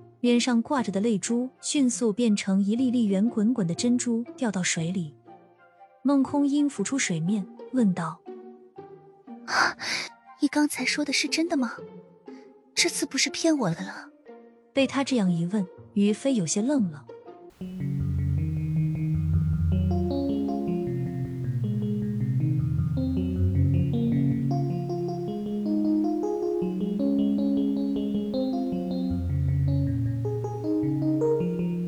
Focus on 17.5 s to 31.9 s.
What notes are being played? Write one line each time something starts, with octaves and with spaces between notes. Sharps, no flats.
F#3
C#3
F2
C#3
D#3
D#3
D#3
D#3
F2
F2
F2
F#3
F4
C#4
G#3
F4
F3
C3
C3
C3
A#2
G#3
G#3
A#2
C3
D#3
F2
F2
C4
F#3
F#2
C#3
F3
A#3
C#3
C#3
F4
F3
F4
F4
G#3
G#3
D#4
D#4
F4
G#4
F4
F#3
G#3
C#4
G#3
C#4
G#3
C#4
G#3
G#3
C4
F4
F#3
C4
F2
C#3
C#3
C#4
A#2
A#2
G#4
G#4
D#4
C#3
D#4
A#4
F3
F3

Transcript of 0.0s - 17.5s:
脸上挂着的泪珠迅速变成一粒粒圆滚滚的珍珠，掉到水里。孟空音浮出水面，问道：“啊你刚才说的是真的吗？这次不是骗我的了？”被他这样一问，于飞有些愣了，